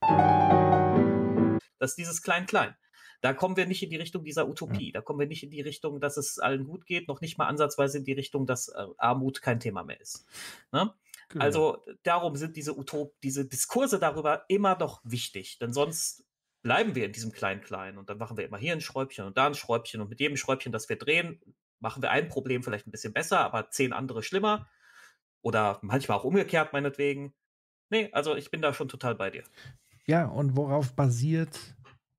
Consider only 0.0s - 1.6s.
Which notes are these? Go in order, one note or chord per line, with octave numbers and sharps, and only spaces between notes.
A5
G2 D#3 F#3 G#5
F#5
G5
G#5
G5
G2 D#3 F#3 F#5
F#5
A2 E3 G3 B3
A2 E3 G3 B3